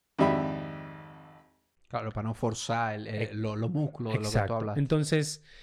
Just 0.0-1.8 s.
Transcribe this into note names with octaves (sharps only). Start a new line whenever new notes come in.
G#1 F2 D4 G4 E5 B5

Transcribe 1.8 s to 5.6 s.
Claro, para no forzar los músculos de lo que tú hablas. Entonces,